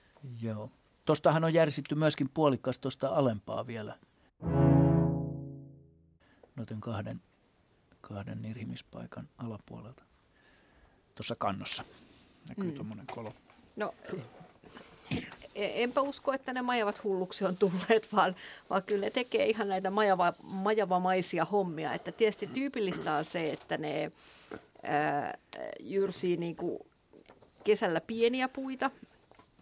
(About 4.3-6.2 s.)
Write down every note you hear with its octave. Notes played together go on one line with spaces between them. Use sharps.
E2 C#3 E3